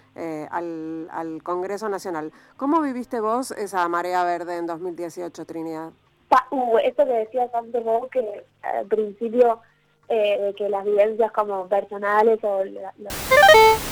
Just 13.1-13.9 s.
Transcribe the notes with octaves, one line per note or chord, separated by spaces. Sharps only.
C5
D5
G5
D#5
A4